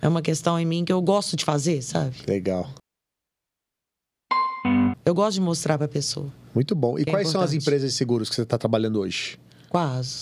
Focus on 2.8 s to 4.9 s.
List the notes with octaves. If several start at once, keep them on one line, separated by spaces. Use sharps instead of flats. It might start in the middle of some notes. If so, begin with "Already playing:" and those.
C6
G2 B3 F#5